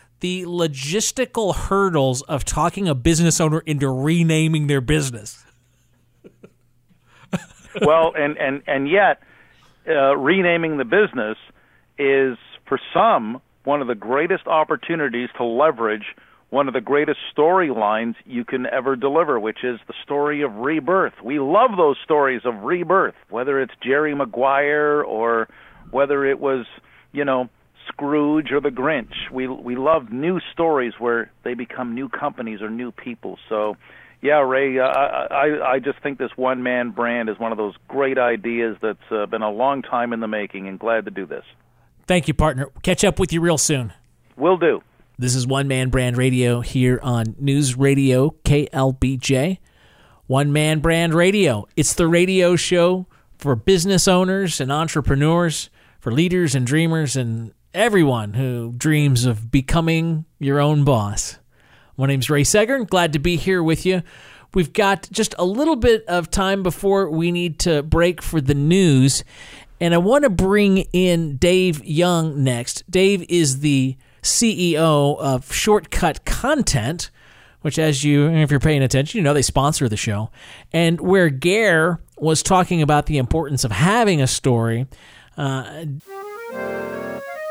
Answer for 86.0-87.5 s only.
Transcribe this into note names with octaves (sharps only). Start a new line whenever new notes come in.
G4
G#4
A#4
F2 C3 G3 A#3 C5
C#5
F5
D#5